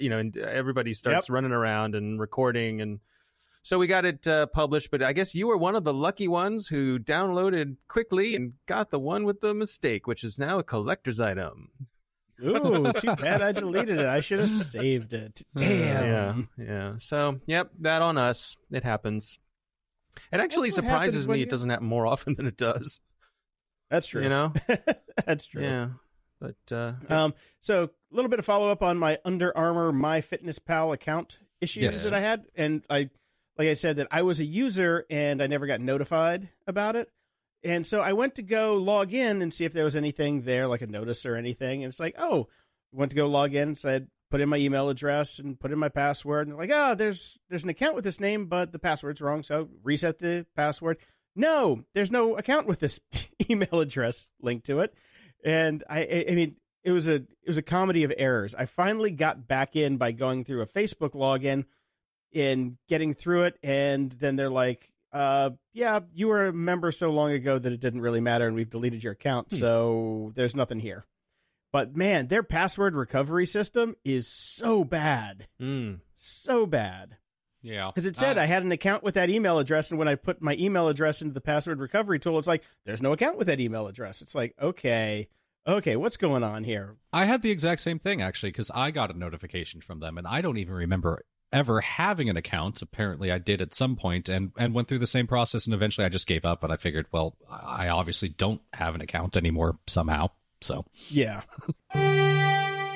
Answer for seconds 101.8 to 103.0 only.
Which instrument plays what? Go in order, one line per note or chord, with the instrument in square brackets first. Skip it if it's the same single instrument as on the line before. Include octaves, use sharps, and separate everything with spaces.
[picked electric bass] D3 [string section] G4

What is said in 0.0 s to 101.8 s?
You know, and everybody starts Yep. running around and recording, and so we got it uh, published. But I guess you were one of the lucky ones who downloaded quickly and got the one with the mistake, which is now a collector's item. Ooh, too bad I deleted it. I should have saved it. Damn. Yeah, yeah. So, yep, that on us. It happens. It actually surprises me. you- It doesn't happen more often than it does. That's true. You know. That's true. Yeah. But uh Um, so a little bit of follow up on my Under Armour MyFitnessPal account issues Yes. that I had, and I, like I said, that I was a user and I never got notified about it. And so I went to go log in and see if there was anything there, like a notice or anything. And it's like, oh, went to go log in, said put in my email address and put in my password, and like, oh, there's there's an account with this name, but the password's wrong, so reset the password. No, there's no account with this email address linked to it. And I, I mean, it was a it was a comedy of errors. I finally got back in by going through a Facebook login and getting through it, and then they're like, uh, yeah, you were a member so long ago that it didn't really matter, and we've deleted your account, so there's nothing here. But man, their password recovery system is so bad, Mm. so bad. Yeah. Because it said Uh, I had an account with that email address, and when I put my email address into the password recovery tool, it's like there's no account with that email address. It's like okay, okay, what's going on here? I had the exact same thing actually because I got a notification from them and I don't even remember ever having an account. Apparently, I did at some point and and went through the same process and eventually I just gave up. But I figured, well, I obviously don't have an account anymore somehow. So Yeah,